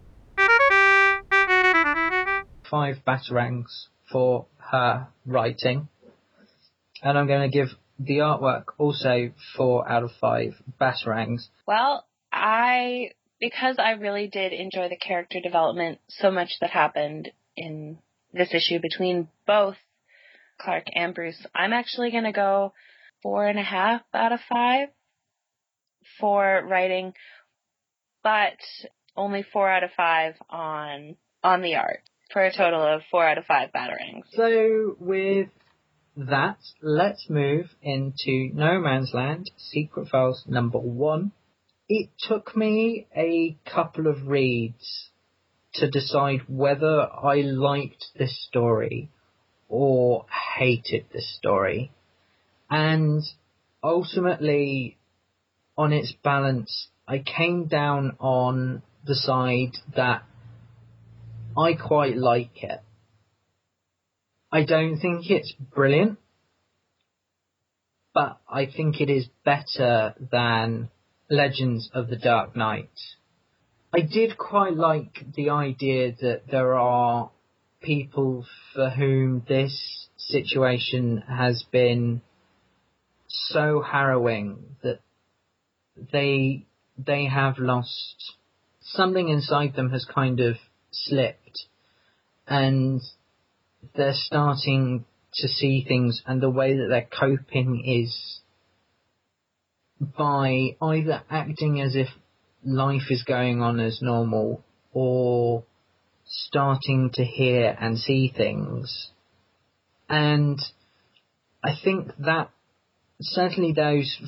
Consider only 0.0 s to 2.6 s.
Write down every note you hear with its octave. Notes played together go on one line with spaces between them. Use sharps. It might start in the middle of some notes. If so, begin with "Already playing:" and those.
G4
A#4
C#5
G4
G4
F#4
F#4
E4
D4
E4
F#4
G4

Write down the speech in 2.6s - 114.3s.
five batarangs for her writing. And I'm going to give the artwork also four out of five batarangs. Well, I because I really did enjoy the character development so much that happened in this issue between both Clark and Bruce. I'm actually going to go four and a half out of five for writing, but only four out of five on on the art for a total of four out of five batarangs. So with that, let's move into No Man's Land Secret Files number one. It took me a couple of reads to decide whether I liked this story or hated this story. And ultimately, on its balance, I came down on the side that I quite like it. I don't think it's brilliant, but I think it is better than Legends of the Dark Knight. I did quite like the idea that there are people for whom this situation has been so harrowing that they they have lost something inside them has kind of slipped and they're starting to see things and the way that they're coping is by either acting as if life is going on as normal or starting to hear and see things. And I think that certainly those